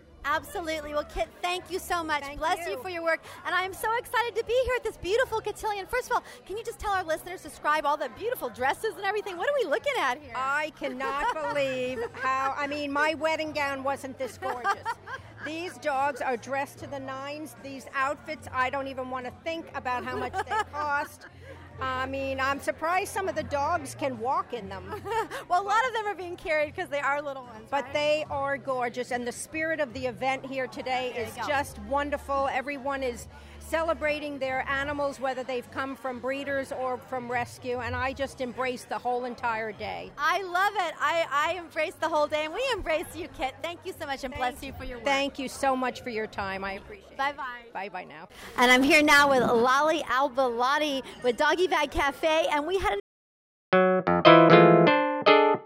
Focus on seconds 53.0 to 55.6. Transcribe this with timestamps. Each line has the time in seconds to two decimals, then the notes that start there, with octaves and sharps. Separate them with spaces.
53.73 F#3
54.07 F2
54.25 E3 E4 F4 C5 D#5
54.50 E3 F3 G#3 A3 F4
54.87 D4 C5
55.26 D4 G#4 A4 D5 D#5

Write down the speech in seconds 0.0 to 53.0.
Absolutely. Well, Kit, thank you so much. Thank Bless you. you. for your work. And I am so excited to be here at this beautiful cotillion. First of all, can you just tell our listeners, describe all the beautiful dresses and everything? What are we looking at here? I cannot believe how, I mean, my wedding gown wasn't this gorgeous. These dogs are dressed to the nines. These outfits, I don't even want to think about how much they cost. I mean, I'm surprised some of the dogs can walk in them. well, a lot of them are being carried because they are little ones. But right? they are gorgeous, and the spirit of the event here today There is just wonderful. Everyone is celebrating their animals, whether they've come from breeders or from rescue, and I just embrace the whole entire day. I love it. I, I embrace the whole day, and we embrace you, Kit. Thank you so much, and bless you for your work. Thank you so much for your time. I appreciate it. Bye bye. Bye bye now. And I'm here now with Lolly Albalotti with Doggy Bag Cafe, and we had an